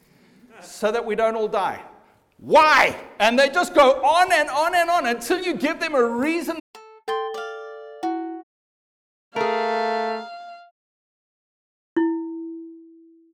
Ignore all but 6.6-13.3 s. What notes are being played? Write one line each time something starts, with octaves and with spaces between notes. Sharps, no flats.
A4
A4 G5 C6 A6 G7
D5 F5
E4 F#4
A3 G#4 A#4 F5
E4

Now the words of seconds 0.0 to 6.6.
So that we don't all die. Why? And they just go on and on and on until you give them a reason